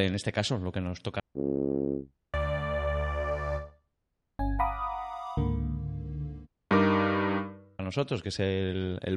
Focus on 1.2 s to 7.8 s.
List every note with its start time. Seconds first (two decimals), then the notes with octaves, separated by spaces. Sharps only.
1.36 C#2
2.34 D2 D5
4.39 G1 C#4 G#5
4.59 F5 F#5 A#5 B5 D6 D#6
5.37 C#2 G#2 D3 A#3
6.71 G2 G3 D#4 A#4 D6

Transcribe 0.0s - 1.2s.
en este caso, lo que nos toca